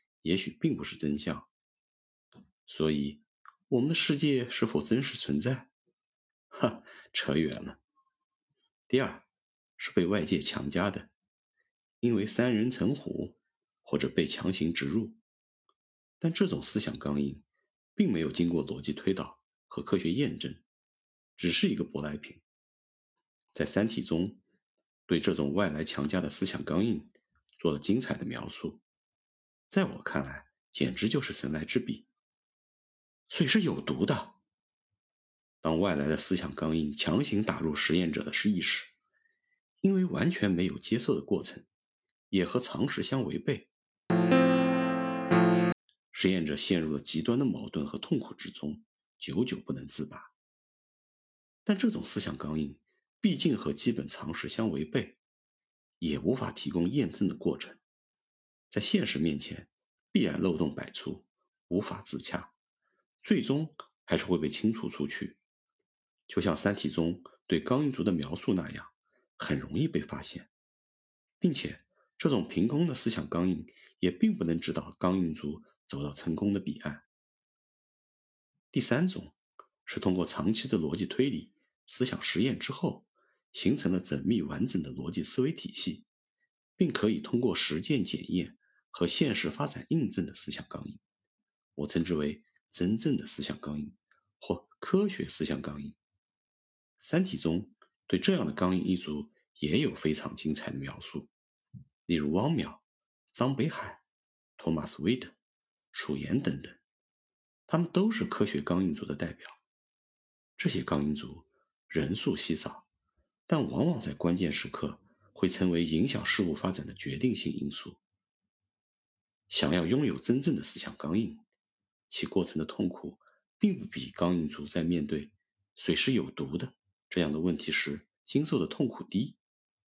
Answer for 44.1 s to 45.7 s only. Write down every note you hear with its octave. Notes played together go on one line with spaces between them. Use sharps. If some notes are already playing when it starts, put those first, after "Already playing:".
Already playing: A2 F3
C4
A2 F3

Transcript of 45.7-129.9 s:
实验者陷入了极端的矛盾和痛苦之中，久久不能自拔。但这种思想刚印毕竟和基本常识相违背，也无法提供验证的过程，在现实面前，必然漏洞百出。无法自洽，最终还是会被清除出去。就像《三体》中对钢印族的描述那样，很容易被发现，并且这种凭空的思想刚硬也并不能指导钢印族走到成功的彼岸。第三种是通过长期的逻辑推理、思想实验之后，形成了缜密完整的逻辑思维体系，并可以通过实践检验和现实发展印证的思想刚印。我称之为真正的思想钢印，或科学思想钢印。《三体》中对这样的钢印一族也有非常精彩的描述，例如汪淼、张北海、托马斯·韦特、楚言等等，他们都是科学钢印族的代表。这些钢印族人数稀少，但往往在关键时刻会成为影响事物发展的决定性因素。想要拥有真正的思想钢印，其过程的痛苦，并不比刚硬族在面对水是有毒的这样的问题时经受的痛苦低，